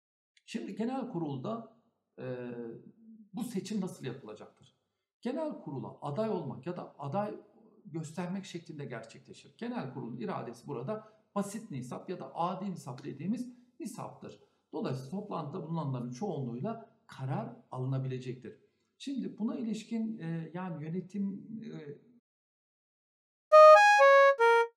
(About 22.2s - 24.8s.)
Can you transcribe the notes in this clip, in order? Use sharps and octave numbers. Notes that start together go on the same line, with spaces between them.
D#5
G#5
C#5
A#4